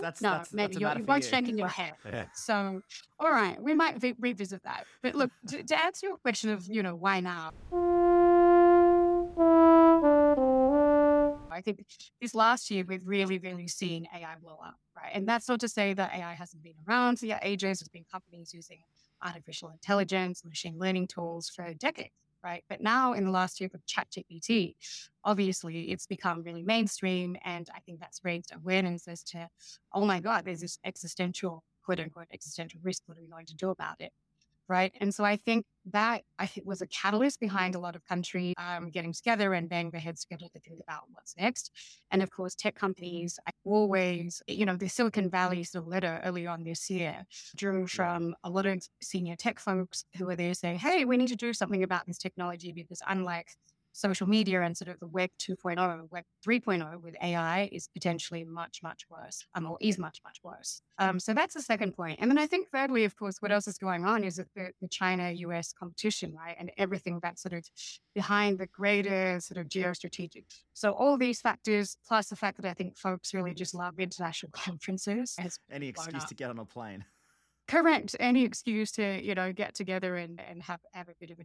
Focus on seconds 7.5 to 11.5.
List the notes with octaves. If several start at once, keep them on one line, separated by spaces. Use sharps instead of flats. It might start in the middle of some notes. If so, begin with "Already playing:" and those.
F4
E4
D4
C4
D4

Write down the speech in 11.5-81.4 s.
I think this last year we've really, really seen AI blow up, right? And that's not to say that AI hasn't been around for ages. There's been companies using artificial intelligence, machine learning tools for decades, right? But now in the last year with ChatGPT, obviously it's become really mainstream. And I think that's raised awareness as to, oh my God, there's this existential, quote unquote, existential risk. What are we going to do about it? Right? And so I think that I think was a catalyst behind a lot of country um, getting together and banging their heads together to think about what's next. And of course, tech companies I always, you know, the Silicon Valley sort of letter early on this year drew from a lot of senior tech folks who were there saying, "Hey, we need to do something about this technology because unlike." Social media and sort of the web 2.0, web 3.0 with AI is potentially much, much worse, um, or is much, much worse. Um, so that's the second point. And then I think thirdly, of course, what else is going on is the, the China-US competition, right? And everything that's sort of behind the greater sort of geostrategic. So all these factors, plus the fact that I think folks really just love international conferences, Any excuse up. to get on a plane? Correct. Any excuse to, you know, get together and, and have, have a bit of a